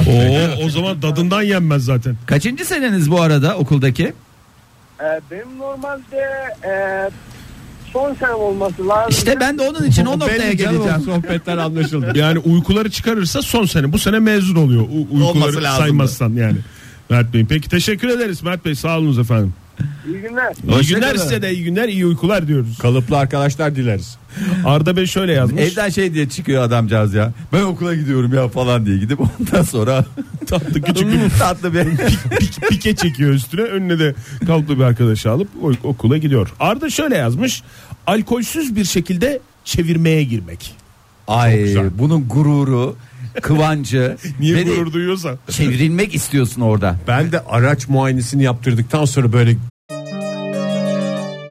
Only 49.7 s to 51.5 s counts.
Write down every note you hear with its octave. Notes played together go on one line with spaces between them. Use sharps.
D3 D#5
D#5
G3
D#5
D3
G3 C#5
D#5
D3
D5
G3
D#5
D3 D5